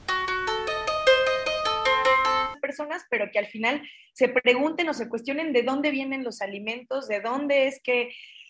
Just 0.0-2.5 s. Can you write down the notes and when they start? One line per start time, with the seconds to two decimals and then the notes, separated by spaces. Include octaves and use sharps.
0.09 F#4
0.28 F#4
0.47 A4
0.67 D#5
0.87 D#5
1.07 C5
1.26 D#5
1.46 D#5
1.65 A4
1.85 C4
2.05 C4
2.25 A4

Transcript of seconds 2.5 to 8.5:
personas, pero que al final se pregunten o se cuestionen de dónde vienen los alimentos, de dónde es que,